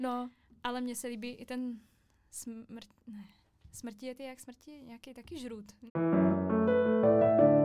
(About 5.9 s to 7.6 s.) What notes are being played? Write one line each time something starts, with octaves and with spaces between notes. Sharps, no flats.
E3
F#2
F#2
A3
A3 B4
A3
A2 D5
A2 E5
D3 D5